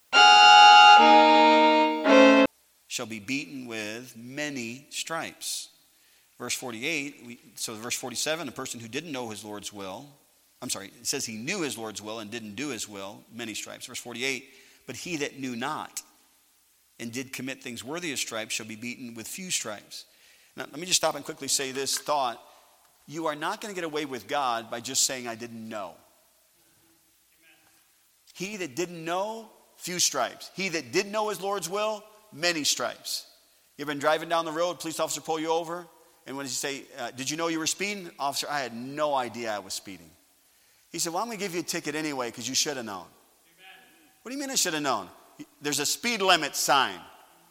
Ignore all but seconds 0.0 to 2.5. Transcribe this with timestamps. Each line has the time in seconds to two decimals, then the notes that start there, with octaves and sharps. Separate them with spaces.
0.13 G#4 F#5 F6
0.99 A#3 D#4
2.04 A3 C#4 C5